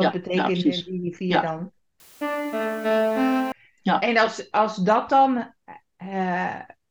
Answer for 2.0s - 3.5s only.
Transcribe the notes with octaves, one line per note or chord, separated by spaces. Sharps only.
D4
A3
A3
C4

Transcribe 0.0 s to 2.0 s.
Wat Ja, betekent ja, die vier dan?